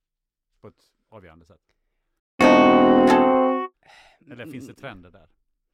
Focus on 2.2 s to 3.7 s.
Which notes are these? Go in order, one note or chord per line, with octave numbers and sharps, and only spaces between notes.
E1 C3 F3 C4 D#4 F#4
C3 G#4 A4